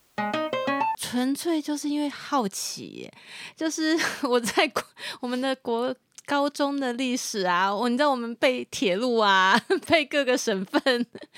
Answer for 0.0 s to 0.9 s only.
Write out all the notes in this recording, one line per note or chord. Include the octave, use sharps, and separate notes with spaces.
G#3
D#4
C5
C#4
A5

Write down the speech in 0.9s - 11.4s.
纯粹就是因为好奇，就是我在我们的国高中的历史啊，我你知道我们背铁路啊， 背各个省份，